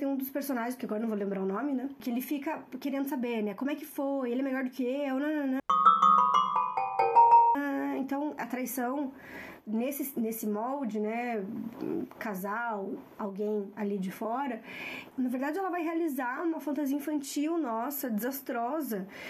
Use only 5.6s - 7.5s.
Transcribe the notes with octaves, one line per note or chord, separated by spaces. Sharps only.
C#6 D#6
D6 E6
C#6 D#6
B5 C#6
C6 D6
A5 B5
G5 A5
F#4 A#4 C#5 G5 A5
G#5 A#5
G#5 A#5